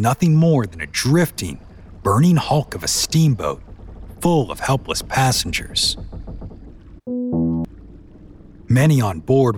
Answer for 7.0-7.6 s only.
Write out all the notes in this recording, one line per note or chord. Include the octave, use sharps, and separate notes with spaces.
B3
E2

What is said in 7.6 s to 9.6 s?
Many on board